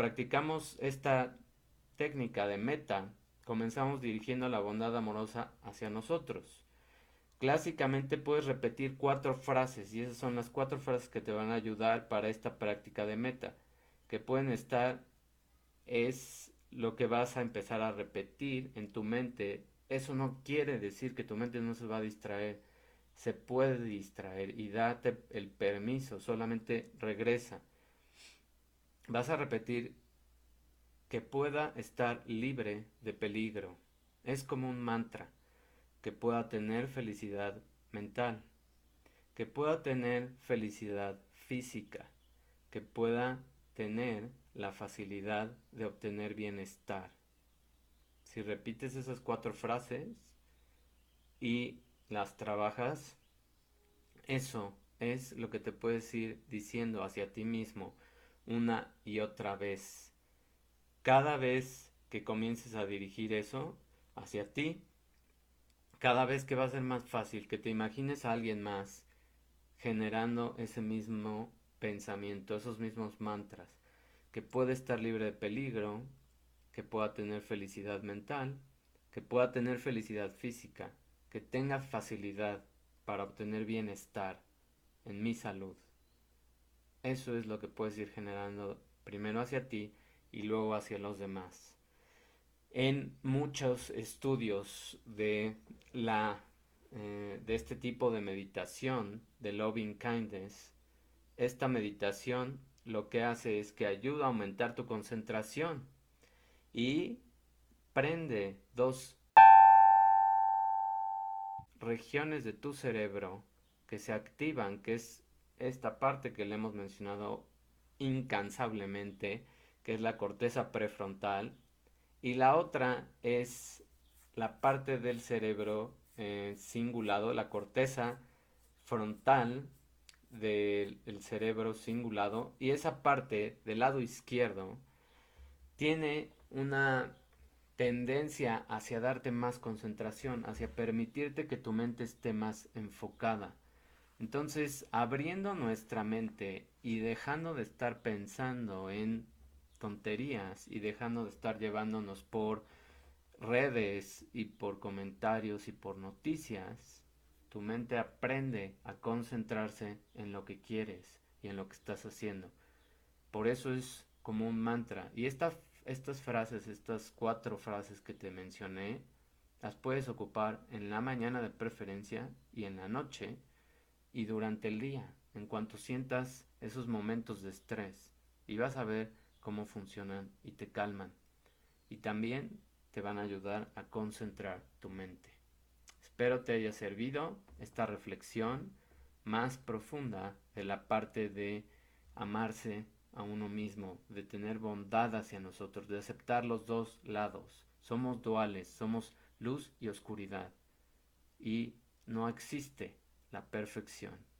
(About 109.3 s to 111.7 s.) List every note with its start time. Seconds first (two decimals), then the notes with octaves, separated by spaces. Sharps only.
109.37 G5 A5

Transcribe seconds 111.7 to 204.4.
regiones de tu cerebro que se activan, que es esta parte que le hemos mencionado incansablemente, que es la corteza prefrontal y la otra es la parte del cerebro eh, singulado, la corteza frontal del cerebro singulado. Y esa parte del lado izquierdo tiene una tendencia hacia darte más concentración, hacia permitirte que tu mente esté más enfocada. Entonces, abriendo nuestra mente y dejando de estar pensando en tonterías y dejando de estar llevándonos por redes y por comentarios y por noticias, tu mente aprende a concentrarse en lo que quieres y en lo que estás haciendo. Por eso es como un mantra. Y estas frases, estas cuatro frases que te mencioné, las puedes ocupar en la mañana de preferencia y en la noche y durante el día, en cuanto sientas esos momentos de estrés. Y vas a ver cómo funcionan y te calman. Y también te van a ayudar a concentrar tu mente. Espero te haya servido esta reflexión más profunda de la parte de amarse a uno mismo, de tener bondad hacia nosotros, de aceptar los dos lados. Somos duales, somos luz y oscuridad. Y no existe la perfección.